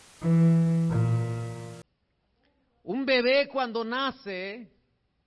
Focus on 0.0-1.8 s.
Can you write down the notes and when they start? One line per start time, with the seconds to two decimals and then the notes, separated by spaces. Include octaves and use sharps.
0.22 E3
0.90 A#2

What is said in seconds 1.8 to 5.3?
Un bebé cuando nace,